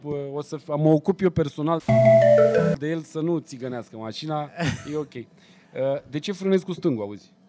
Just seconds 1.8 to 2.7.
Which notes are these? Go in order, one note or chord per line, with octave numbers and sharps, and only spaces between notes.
B2 A3 E5
E5
D5
A4
E3 G3 B4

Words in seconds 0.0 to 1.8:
bă, o să f- mă ocup eu personal